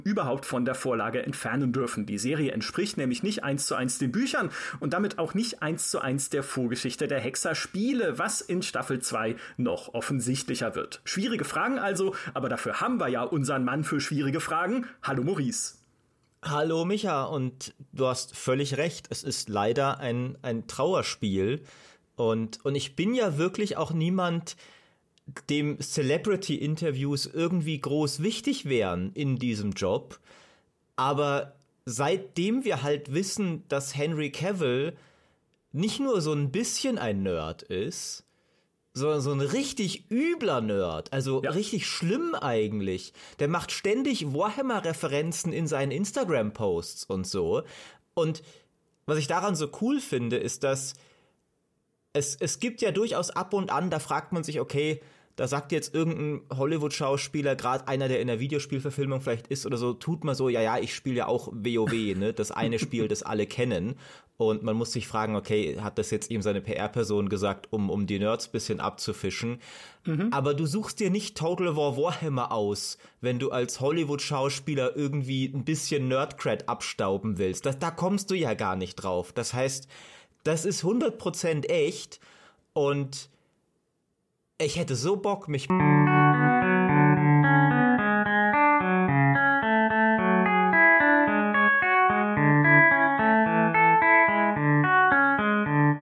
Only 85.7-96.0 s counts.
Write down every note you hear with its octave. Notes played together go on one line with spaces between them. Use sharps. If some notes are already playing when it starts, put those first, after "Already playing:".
Already playing: F#3
D3
F#4
B3
F#3
D3
D3
C#4
B3
G#3
G#3
D4
F#3
C#3
C#4
A3
A3
F#3
G#4
E4
D4
G#3
C#5
F#4
G#3
D3
E4
C#4
A3
E3
A4
E4
G#3
D3
F#4
C#4
G#3
D3